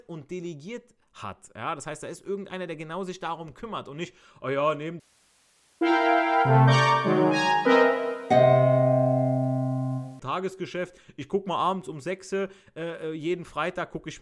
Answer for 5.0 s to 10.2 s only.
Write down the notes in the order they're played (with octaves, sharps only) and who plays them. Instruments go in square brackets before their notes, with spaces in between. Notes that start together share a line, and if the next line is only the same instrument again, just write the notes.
[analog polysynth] E4 A#4 F5 G5
C3 A3
D5 A#5 C#6 D6 G6
D#3 F#3 G#3
G#5 A#5
C4 A#4 B4 D#5 E5
[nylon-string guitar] C3 D#5 F#5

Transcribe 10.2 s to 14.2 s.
Tagesgeschäft, ich gucke mal abends um 6 äh, äh, jeden Freitag gucke ich